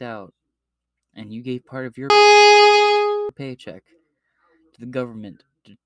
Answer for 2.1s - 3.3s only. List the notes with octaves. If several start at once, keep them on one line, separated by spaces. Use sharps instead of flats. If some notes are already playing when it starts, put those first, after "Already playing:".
Already playing: G#4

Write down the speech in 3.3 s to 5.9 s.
paycheck to the government to